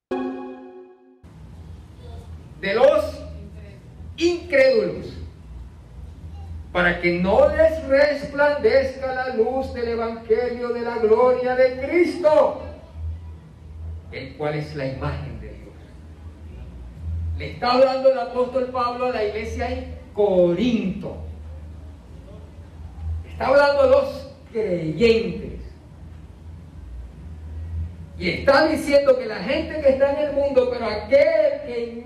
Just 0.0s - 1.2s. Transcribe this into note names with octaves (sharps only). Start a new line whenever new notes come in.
C4 F#4 G#5